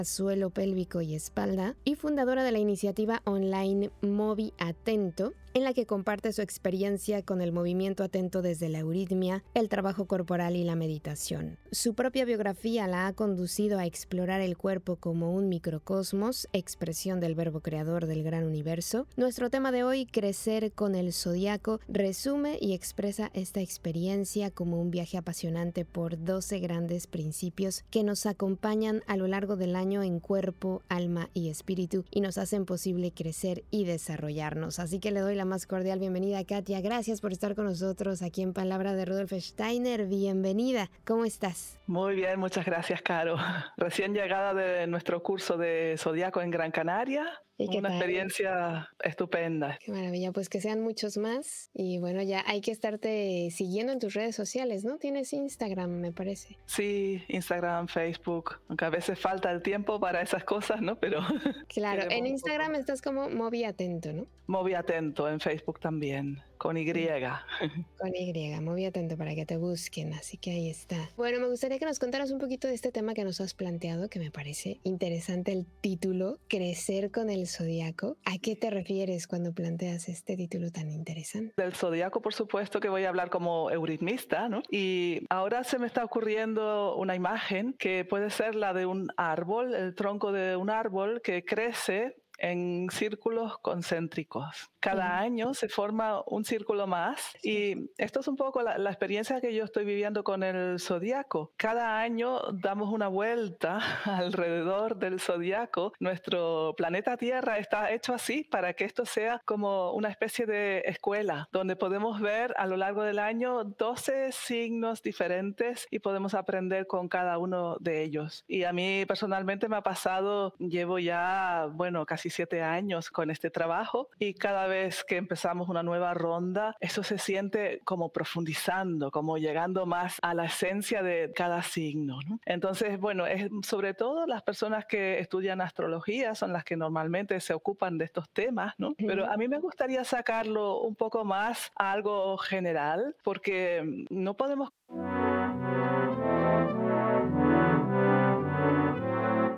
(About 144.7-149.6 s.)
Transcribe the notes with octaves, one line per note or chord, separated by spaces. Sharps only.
F#2 F#3 B3 E4
A4
C3 F#3 B3
B4
E2 B2 A3 C4 C5
D5
B2 F#3 A3 D5
E4
E2 D3 F#3 B3 F#4
E4
C3 G3 B3 E4
D4
F#2 D3 F#3 B3 G4
A4
A2 F#3 C4 B4
B4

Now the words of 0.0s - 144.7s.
suelo pélvico y espalda y fundadora de la iniciativa online Movi atento en la que comparte su experiencia con el movimiento atento desde la euritmia, el trabajo corporal y la meditación. Su propia biografía la ha conducido a explorar el cuerpo como un microcosmos, expresión del verbo creador del gran universo. Nuestro tema de hoy, Crecer con el zodiaco, resume y expresa esta experiencia como un viaje apasionante por 12 grandes principios que nos acompañan a lo largo del año en cuerpo, alma y espíritu y nos hacen posible crecer y desarrollarnos. Así que le doy la más cordial bienvenida, Katia. Gracias por estar con nosotros aquí en Palabra de Rudolf Steiner. Bienvenida. ¿Cómo estás? Muy bien, muchas gracias, Caro. Recién llegada de nuestro curso de Zodíaco en Gran Canaria. Una experiencia estupenda. Qué maravilla, pues que sean muchos más. Y bueno, ya hay que estarte siguiendo en tus redes sociales, ¿no? Tienes Instagram, me parece. Sí, Instagram, Facebook, aunque a veces falta el tiempo para esas cosas, ¿no? Pero... Claro, en Instagram estás como Movi Atento, ¿no? Movi Atento, en Facebook también. Con Y. Con Y, muy atento para que te busquen, así que ahí está. Bueno, me gustaría que nos contaras un poquito de este tema que nos has planteado, que me parece interesante el título, Crecer con el Zodíaco. ¿A qué te refieres cuando planteas este título tan interesante? Del Zodíaco, por supuesto, que voy a hablar como euritmista, ¿no? Y ahora se me está ocurriendo una imagen que puede ser la de un árbol, el tronco de un árbol que crece en círculos concéntricos cada año se forma un círculo más y esto es un poco la, experiencia que yo estoy viviendo con el zodiaco. Cada año damos una vuelta alrededor del zodiaco. Nuestro planeta Tierra está hecho así para que esto sea como una especie de escuela donde podemos ver a lo largo del año 12 signos diferentes y podemos aprender con cada uno de ellos. Y a mí personalmente me ha pasado, llevo ya, bueno, casi siete años con este trabajo y cada vez que empezamos una nueva ronda, eso se siente como profundizando, como llegando más a la esencia de cada signo. Entonces, bueno, es, sobre todo las personas que estudian astrología son las que normalmente se ocupan de estos temas, ¿no? Pero a mí me gustaría sacarlo un poco más a algo general, porque no podemos